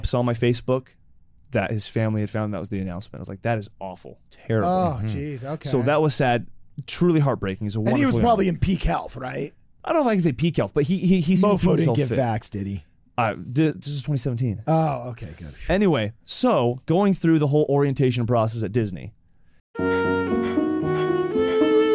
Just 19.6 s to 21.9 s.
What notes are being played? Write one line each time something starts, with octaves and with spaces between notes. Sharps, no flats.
F#2 A#4
F#2
A#3 F#4
D#4
D#3 F#4
F4
C4 A4
D#4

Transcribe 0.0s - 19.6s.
up, saw my Facebook that his family had found that was the announcement. I was like, that is awful, terrible. Oh, jeez. Okay. So that was sad, truly heartbreaking. He's a and he was probably in peak health, right? I don't know if I can say peak health, but he he he seemed to keep Mofo didn't get fit. vaxxed, did he? Uh, this is 2017. Oh, okay, good. Anyway, so going through the whole orientation process at Disney,